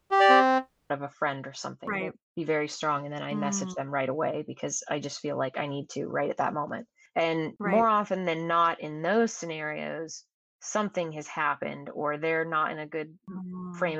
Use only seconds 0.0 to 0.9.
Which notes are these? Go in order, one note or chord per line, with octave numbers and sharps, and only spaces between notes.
G4
D5
C4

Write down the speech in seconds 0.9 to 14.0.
of a friend or something Right. be very strong, and then I message Mm. them right away because I just feel like I need to right at that moment. And Right. more often than not, in those scenarios, something has happened or they're not in a good Mm, frame